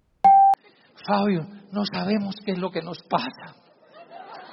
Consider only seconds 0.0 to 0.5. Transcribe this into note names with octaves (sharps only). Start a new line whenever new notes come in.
G5